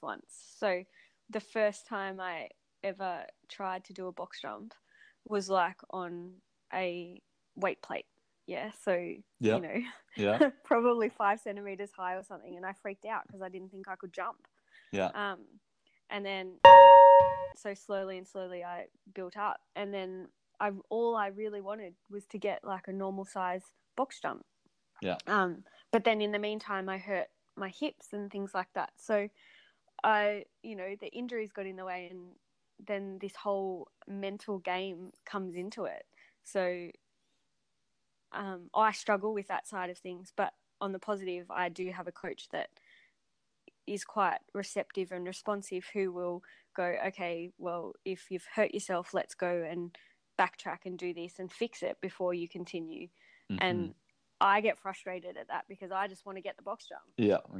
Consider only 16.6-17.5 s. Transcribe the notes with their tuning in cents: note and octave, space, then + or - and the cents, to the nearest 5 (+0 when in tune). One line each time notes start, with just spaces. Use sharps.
C#5 +0 A#5 +0